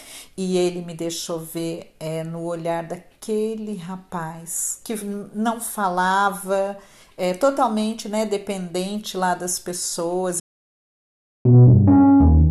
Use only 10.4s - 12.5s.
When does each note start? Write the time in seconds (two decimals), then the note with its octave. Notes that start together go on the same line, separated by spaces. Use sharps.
11.45 B2
11.67 G2
11.87 C#4
12.20 D#2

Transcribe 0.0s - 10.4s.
e ele me deixou ver é, no olhar daquele rapaz que não falava, é, totalmente né, dependente lá das pessoas.